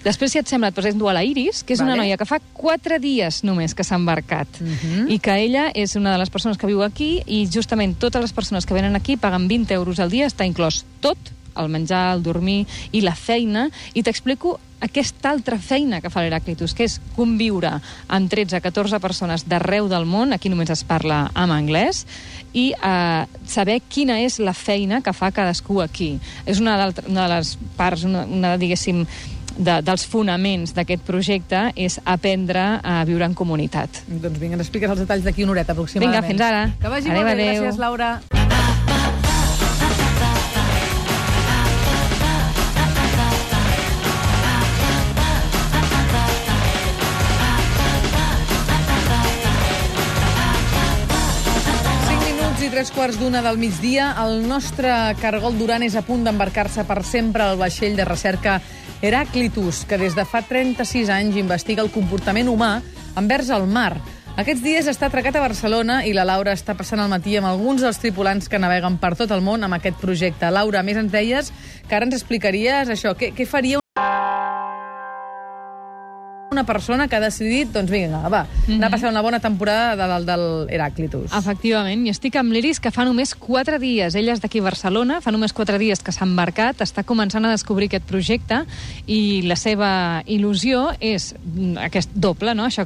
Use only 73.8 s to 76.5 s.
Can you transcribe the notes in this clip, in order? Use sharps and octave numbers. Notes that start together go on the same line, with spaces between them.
G3 C5 G#5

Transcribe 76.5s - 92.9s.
una persona que ha decidit, doncs vinga, va, mm -hmm. anar a passar una bona temporada de dalt del Heràclitus. Efectivament, i estic amb l'Iris que fa només 4 dies. Ella és d'aquí a Barcelona, fa només 4 dies que s'ha embarcat, està començant a descobrir aquest projecte i la seva il·lusió és mm, aquest doble, no? això